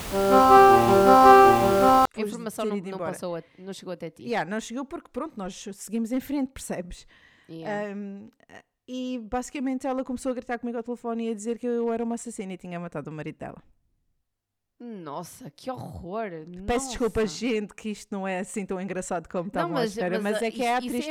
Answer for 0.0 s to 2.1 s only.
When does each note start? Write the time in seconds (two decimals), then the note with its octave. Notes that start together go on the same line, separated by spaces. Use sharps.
0.12 G3
0.30 C4
0.50 G4
0.68 A#2
0.87 G3
1.05 C4
1.24 G4
1.43 A#2
1.61 G3
1.80 C4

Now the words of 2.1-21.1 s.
depois informação de não, não passou, a- não chegou até ti. Yeah, não chegou porque, pronto, nós seguimos em frente, percebes? Yeah. Um, e basicamente ela começou a gritar comigo ao telefone e a dizer que eu era uma assassina e tinha matado o marido dela. Nossa, que horror! Peço Nossa. desculpa, gente, que isto não é assim tão engraçado como Não, estavam à espera, mas, é que é a triste